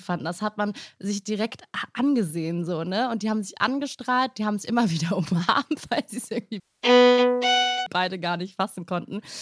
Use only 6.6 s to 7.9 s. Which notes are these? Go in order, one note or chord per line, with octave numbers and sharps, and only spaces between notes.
B3
F#5